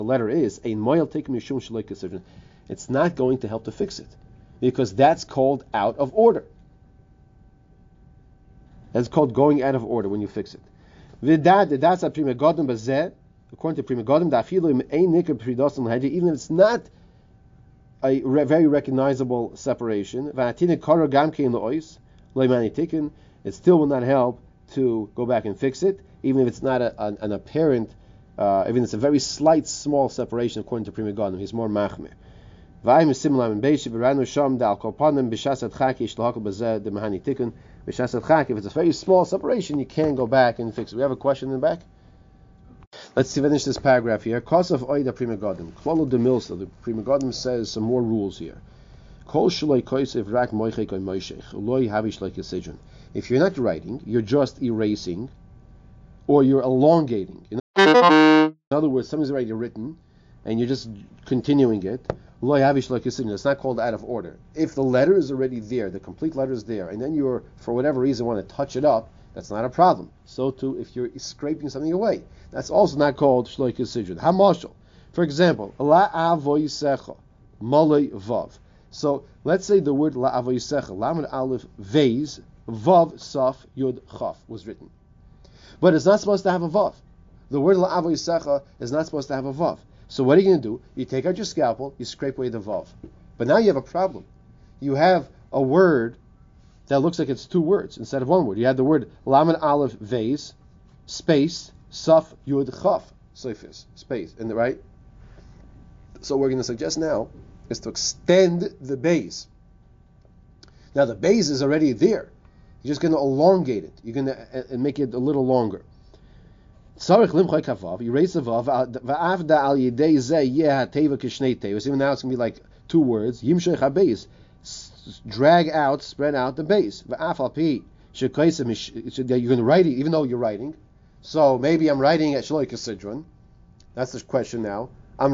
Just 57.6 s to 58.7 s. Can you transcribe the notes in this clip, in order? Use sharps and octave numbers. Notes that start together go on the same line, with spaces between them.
G3
D#3
B3
F3
D#3